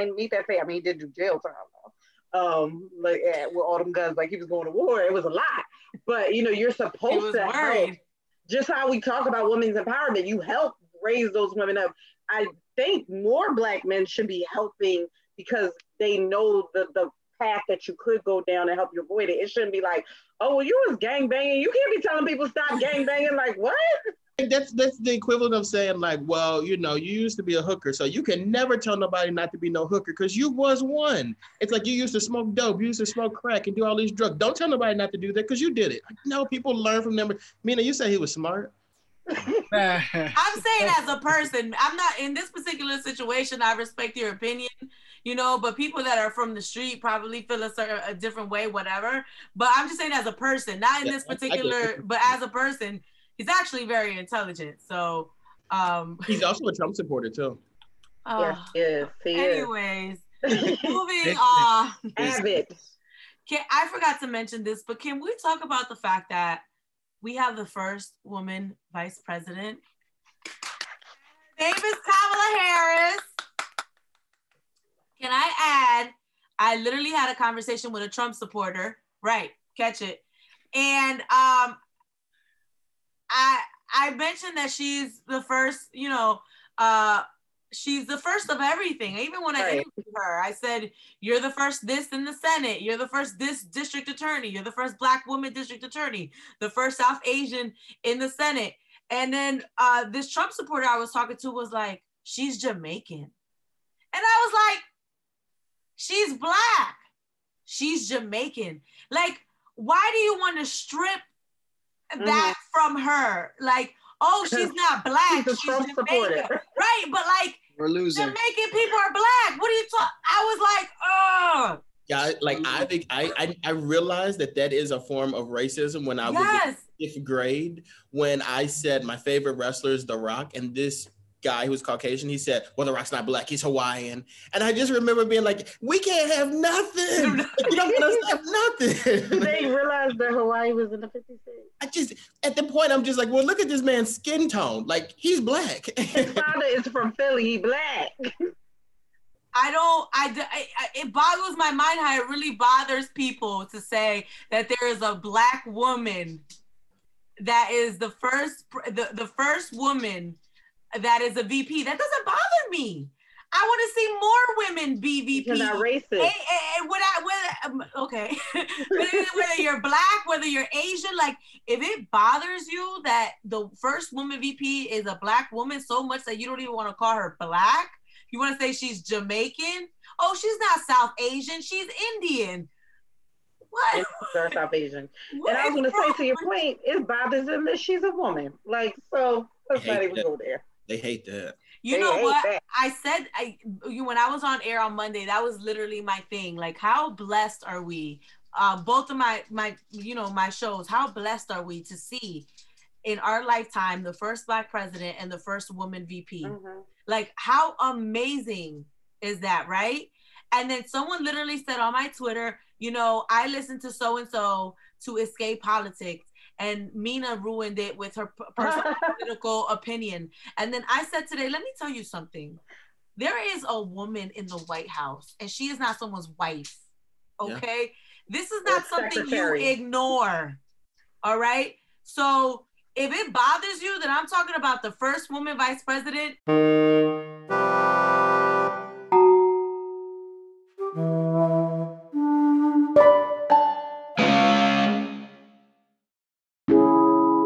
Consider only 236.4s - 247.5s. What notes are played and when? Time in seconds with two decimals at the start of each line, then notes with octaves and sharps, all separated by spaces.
236.48 D#3
237.50 C3 F3 G3 G4 B4
239.12 F#4 F#5 A5 A#5 D#6
240.78 G4
240.94 E3
242.12 D4
242.96 D5 B5
243.50 D4 A5
244.19 G#3 C#4 F4 B4 F5
246.68 C#4 E4 G#4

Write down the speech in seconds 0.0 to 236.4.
didn't meet that fate. I mean, he did do jail time though. Um, like eh, with all them guns, like he was going to war. It was a lot, but you know, you're supposed to help just how we talk about women's empowerment, you help raise those women up. I think more black men should be helping because they know the, the path that you could go down and help you avoid it. It shouldn't be like, oh, well, you was gang banging. You can't be telling people stop gang banging. Like, what? That's that's the equivalent of saying like, well, you know, you used to be a hooker, so you can never tell nobody not to be no hooker because you was one. It's like you used to smoke dope, you used to smoke crack and do all these drugs. Don't tell nobody not to do that because you did it. Like, no, people learn from them. Mina, you say he was smart. I'm saying as a person, I'm not in this particular situation. I respect your opinion, you know, but people that are from the street probably feel a certain a different way, whatever. But I'm just saying as a person, not in Yeah, this I- I get particular, but as a person, he's actually very intelligent. So, um, He's also a Trump supporter too. uh, yes, yes, he anyways, moving on. Avid. Can I forgot to mention this, but can we talk about the fact that we have the first woman vice president? Her name is Kamala Harris. Can I add? I literally had a conversation with a Trump supporter. Right, catch it. And um, I I mentioned that she's the first, you know, uh, she's the first of everything. Even when I Right. interviewed her, I said, "You're the first this in the Senate. You're the first this district attorney. You're the first Black woman district attorney. The first South Asian in the Senate." And then uh, this Trump supporter I was talking to was like, "She's Jamaican," and I was like, "She's Black. She's Jamaican. Like, why do you want to strip Mm-hmm. that from her? Like." Oh, she's not black. She's She's Jamaican. Right, but like We're losing. Jamaican people are black. What are you talking? I was like, oh, Yeah, like I think I, I I realized that that is a form of racism when I was in fifth grade when I said my favorite wrestler is The Rock, and this guy who was Caucasian, he said, "Well, The Rock's not black; he's Hawaiian." And I just remember being like, "We can't have nothing. Like, you don't let us have nothing." they realized that Hawaii was in the 50 states. I just at the point I'm just like, well, look at this man's skin tone. Like he's black. His father is from Philly. He black. I don't. I, I- I- It boggles my mind how it really bothers people to say that there is a black woman that is the first, the, the first woman that is a VP. That doesn't bother me. I want to see more women be You're not VP. racist. Hey, hey, hey, whether, whether, um, okay, whether, whether you're black, whether you're Asian, like if it bothers you that the first woman VP is a black woman so much that you don't even want to call her black, you want to say she's Jamaican. Oh, she's not South Asian, she's Indian. What? They're South Asian. what And I was going to say to your point, it bothers them that she's a woman. Like, so let's not even that. go there. They hate that. You They know what? that. I said I you when I was on air on Monday, that was literally my thing. Like, how blessed are we? Uh, both of my my you know my shows. How blessed are we to see in our lifetime the first black president and the first woman VP? Mhm. Like, how amazing is that, right? And then someone literally said on my Twitter, you know, I listen to so and so to escape politics, and Mina ruined it with her personal political opinion. And then I said today, let me tell you something. There is a woman in the White House, and she is not someone's wife. Okay. This is not Or something secretary. you ignore. All right. So if it bothers you that I'm talking about the first woman vice president,